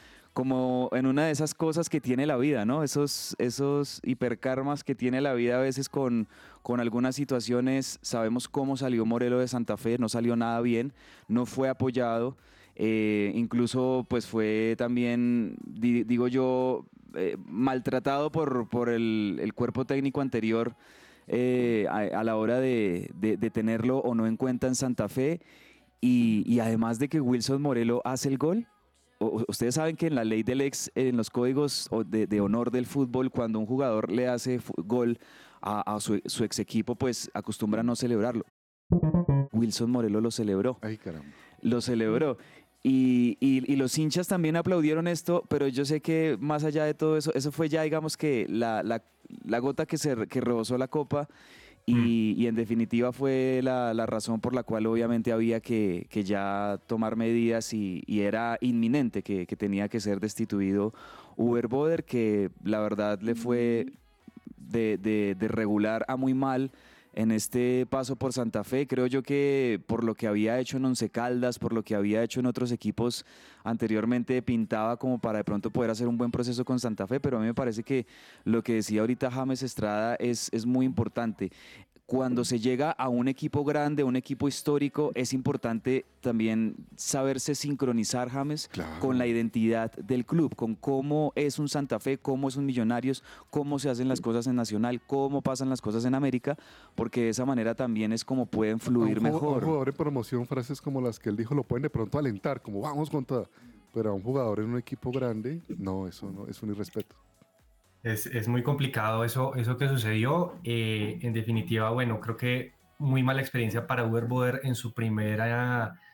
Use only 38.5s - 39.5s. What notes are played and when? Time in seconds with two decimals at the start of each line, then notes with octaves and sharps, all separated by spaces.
38.92 F3
39.03 D#3
39.14 F3
39.29 C#3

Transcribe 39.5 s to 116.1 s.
Wilson Morelo lo celebró Ay, caramba. lo celebró. Y, y- y los hinchas también aplaudieron esto, pero yo sé que más allá de todo eso, eso fue ya, digamos que la, la- la gota que, se, que rebosó la copa y, y en definitiva fue la, la razón por la cual obviamente había que, que ya tomar medidas y, y era inminente que, que tenía que ser destituido Uber Boder, que la verdad le fue de, de- de regular a muy mal en este paso por Santa Fe. Creo yo que por lo que había hecho en Once Caldas, por lo que había hecho en otros equipos anteriormente, pintaba como para de pronto poder hacer un buen proceso con Santa Fe, pero a mí me parece que lo que decía ahorita James Estrada es, es muy importante. Cuando se llega a un equipo grande, un equipo histórico, es importante también saberse sincronizar, James, Claro. con la identidad del club, con cómo es un Santa Fe, cómo es un Millonarios, cómo se hacen las cosas en Nacional, cómo pasan las cosas en América, porque de esa manera también es como pueden fluir a un, ju- a un mejor. jugador en promoción, frases como las que él dijo, lo pueden de pronto alentar, como vamos con toda. Pero a un jugador en un equipo grande, no, eso no es un irrespeto. Es, es muy complicado eso, eso que sucedió. Eh, en definitiva, bueno, creo que muy mala experiencia para Uber Boder en su primera